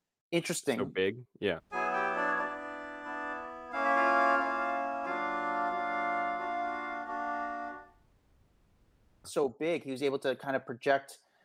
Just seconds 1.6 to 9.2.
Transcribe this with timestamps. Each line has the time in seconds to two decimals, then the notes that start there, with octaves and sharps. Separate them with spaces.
1.72 F#3 B3 E4 G#4 G#5
1.94 G4 G5
2.16 D4 D5
2.27 C#5
2.39 B3 D4 E4 D5
3.05 B3 E4
3.72 A#3 C#4 E4 F5
3.84 E5
3.96 F4 F5
4.38 A#3 C#4 E4
5.05 F#3 A#3 D4 F4 F5
5.72 F#3 A#3 D4
6.39 A#3 D4 F#4
7.06 A#3 D4 F#4